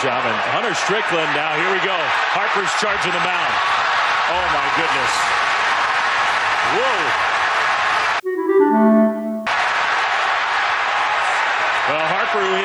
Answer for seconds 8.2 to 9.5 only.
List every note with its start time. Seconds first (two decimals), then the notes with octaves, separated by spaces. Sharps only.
8.25 F#4
8.37 E4
8.48 G4
8.59 D4
8.71 A3